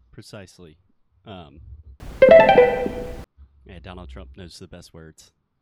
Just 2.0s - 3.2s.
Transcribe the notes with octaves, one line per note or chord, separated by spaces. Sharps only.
C5
E5
A5
G5
B4